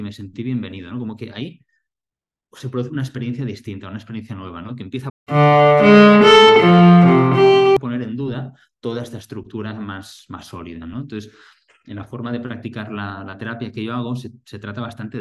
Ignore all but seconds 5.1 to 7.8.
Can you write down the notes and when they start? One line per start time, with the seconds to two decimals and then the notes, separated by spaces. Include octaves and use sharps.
5.31 D3
5.83 G#3
6.23 A4
6.59 F3
7.06 C3
7.35 G4